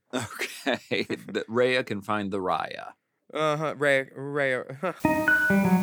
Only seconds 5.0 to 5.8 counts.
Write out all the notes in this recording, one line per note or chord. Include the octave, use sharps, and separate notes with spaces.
D#4
F#6
G3
F#3